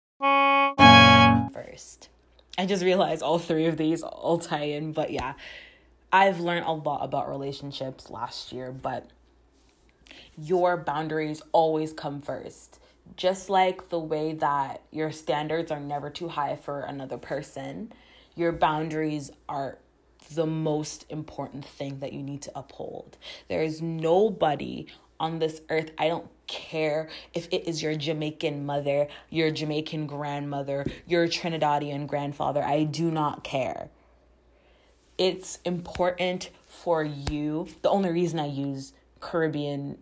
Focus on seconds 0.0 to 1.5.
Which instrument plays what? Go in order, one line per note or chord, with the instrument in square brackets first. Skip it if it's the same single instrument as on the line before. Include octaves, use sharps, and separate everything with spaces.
[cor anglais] C#4
[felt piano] F#1 A#2 [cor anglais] C#4 [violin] G#5 G#6